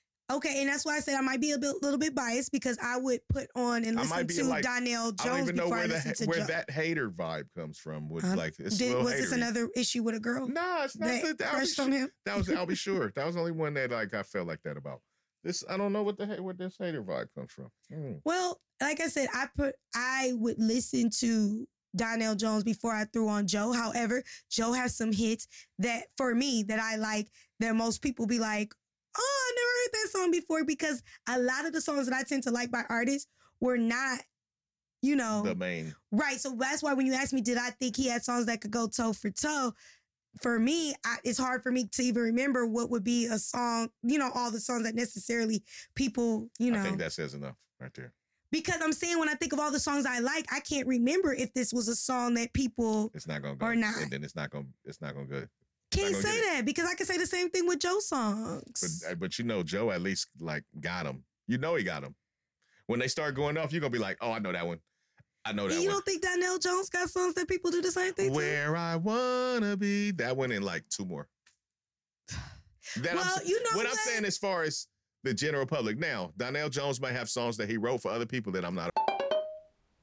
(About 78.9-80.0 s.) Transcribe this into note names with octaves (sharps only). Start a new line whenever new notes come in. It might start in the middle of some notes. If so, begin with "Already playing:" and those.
A5
G5
C#5
D#5